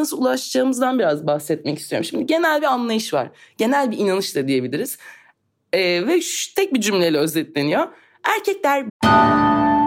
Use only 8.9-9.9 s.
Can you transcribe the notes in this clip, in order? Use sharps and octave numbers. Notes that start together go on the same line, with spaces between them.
D#1 A1 D2 D4 D#5 A5 D#6 F#6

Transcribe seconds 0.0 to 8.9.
nasıl ulaşacağımızdan biraz bahsetmek istiyorum. Şimdi genel bir anlayış var. Genel bir inanış diyebiliriz. Ee, ve şu, tek bir cümleyle özetleniyor. Erkekler